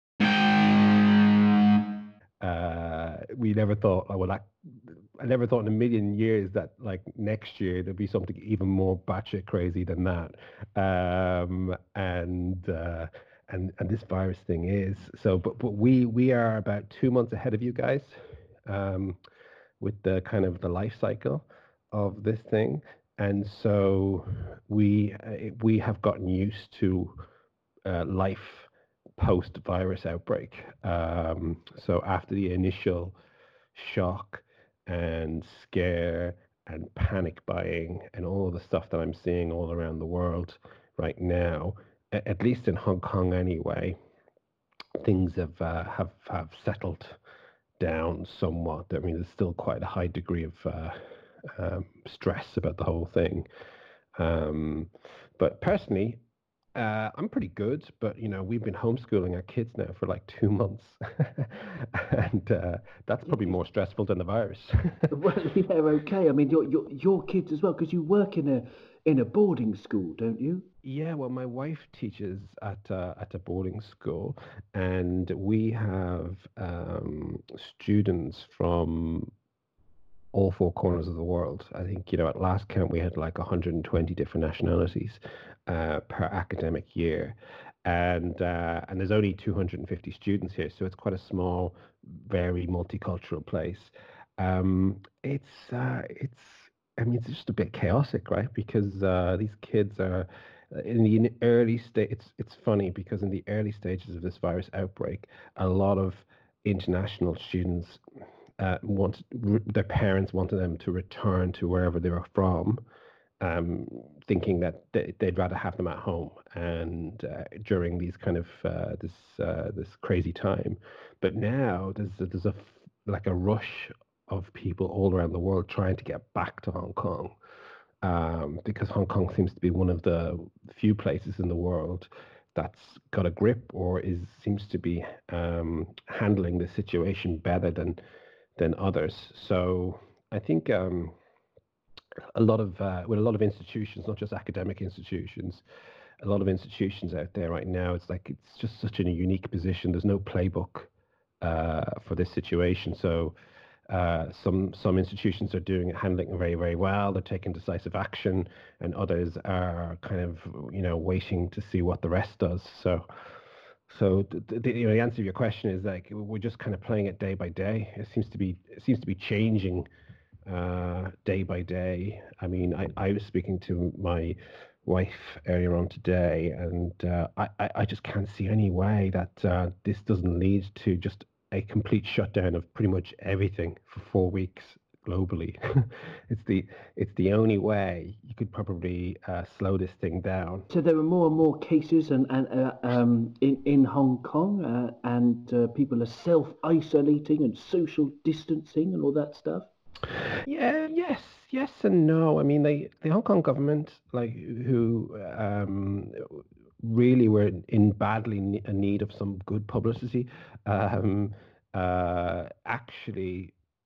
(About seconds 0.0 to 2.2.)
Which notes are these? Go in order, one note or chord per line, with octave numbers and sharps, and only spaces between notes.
G#2 G5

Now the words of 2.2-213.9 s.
uh, we never thought, oh, well, that, I never thought in a million years that like next year there'd be something even more batshit crazy than that. Um, and, uh, and, and this virus thing is so, but, but we, we are about two months ahead of you guys, um, with the kind of the life cycle of this thing. And so we, uh, we have gotten used to, uh, life post-virus outbreak. Um, so after the initial shock and scare and panic buying and all the stuff that I'm seeing all around the world right now, at least in Hong Kong anyway, things have uh, have have settled down somewhat. I mean, there's still quite a high degree of uh, um, stress about the whole thing. Um, but personally, uh, I'm pretty good, but you know we've been homeschooling our kids now for like two months, and uh, that's probably more stressful than the virus. well, yeah, okay. I mean, your your your kids as well, because you work in a in a boarding school, don't you? Yeah, well, my wife teaches at uh, at a boarding school, and we have um, students from all four corners of the world. I think, you know, at last count, we had like 120 different nationalities uh, per academic year. And uh, and there's only 250 students here, so it's quite a small, very multicultural place. Um, it's uh, it's I mean it's just a bit chaotic, right? Because uh, these kids are uh, in the early stage. It's it's funny because in the early stages of this virus outbreak, a lot of international students uh, want their parents wanted them to return to wherever they were from, um, thinking that they, would rather have them at home and uh, during these kind of uh, this uh, this crazy time. But now there's there's a like a rush of people all around the world trying to get back to Hong Kong um, because Hong Kong seems to be one of the few places in the world that's got a grip or is seems to be um, handling the situation better than than others. So I think um, a lot of uh, with a lot of institutions, not just academic institutions, a lot of institutions out there right now. It's like it's just such a unique position. There's no playbook uh, for this situation. So uh, some some institutions are doing handling very very well. They're taking decisive action, and others are kind of you know waiting to see what the rest does. So. So the, the, you know, the answer to your question is like we're just kind of playing it day by day. It seems to be it seems to be changing uh, day by day. I mean, I, I was speaking to my wife earlier on today, and uh, I, I just can't see any way that uh, this doesn't lead to just a complete shutdown of pretty much everything for four weeks globally. it's the it's the only way you could probably uh, slow this thing down. So there are more and more cases and, and uh, um, in in Hong Kong, uh, and uh, people are self isolating and social distancing and all that stuff. Yeah. Yes. Yes and no. I mean, they the Hong Kong government, like who um, really were in badly need of some good publicity. Um, uh, actually,